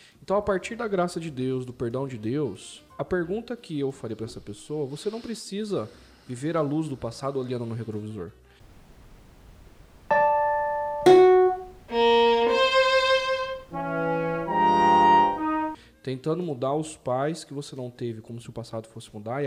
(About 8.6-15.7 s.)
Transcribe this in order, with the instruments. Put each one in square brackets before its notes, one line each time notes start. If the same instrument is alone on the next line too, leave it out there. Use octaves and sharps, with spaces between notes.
[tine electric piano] D5 A5
[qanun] F#4
[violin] A#3
C5
[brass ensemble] E3 C#4
G2 F3 G#3 G5 A#5
D#4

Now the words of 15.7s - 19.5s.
tentando mudar os pais que você não teve, como se o passado fosse mudar, e